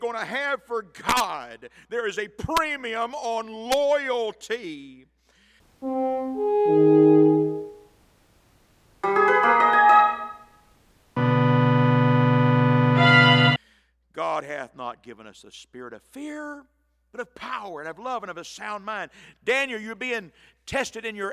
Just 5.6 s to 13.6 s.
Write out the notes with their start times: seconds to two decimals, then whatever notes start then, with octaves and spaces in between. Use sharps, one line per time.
5.83 C4
6.37 G#4
6.67 D#3
9.03 G3
9.16 G#4
9.28 B4
9.43 A#3
9.60 D#5
9.73 G#5
9.89 D#5
11.16 B2 D3 B3
12.98 F5 B5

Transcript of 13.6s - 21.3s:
God hath not given us a spirit of fear, but of power and of love and of a sound mind. Daniel, you're being tested in your